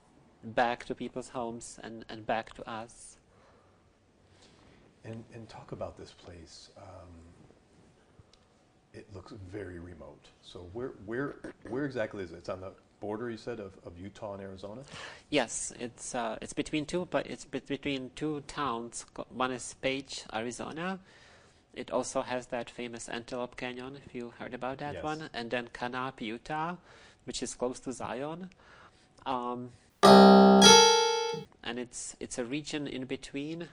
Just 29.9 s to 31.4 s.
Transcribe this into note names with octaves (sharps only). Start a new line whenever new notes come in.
C2 D#5
A4 A#4 G#5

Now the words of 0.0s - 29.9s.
back to people's homes and, and back to us. And, and talk about this place. Um, it looks very remote. So where, where, where exactly is it? It's on the border, you said, of, of Utah and Arizona? Yes, it's uh, it's between two, but it's between two towns. One is Page, Arizona. It also has that famous Antelope Canyon, if you heard about that Yes. one, and then Kanab, Utah, which is close to Zion. Um,